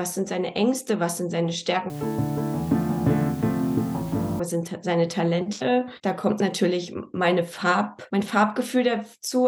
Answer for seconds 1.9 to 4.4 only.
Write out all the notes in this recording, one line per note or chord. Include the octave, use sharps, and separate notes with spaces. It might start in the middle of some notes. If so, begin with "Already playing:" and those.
Already playing: D3
A3 E4 A4
D3
A3 E4 A4
E2
D3 F3 A3
E2
D3 F3 A3
C3
F3 A3 C4
C3
F3 A3 C4
A1
G2 F3 A3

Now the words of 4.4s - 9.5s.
Was sind seine Talente? Da kommt natürlich meine Farb, mein Farbgefühl dazu.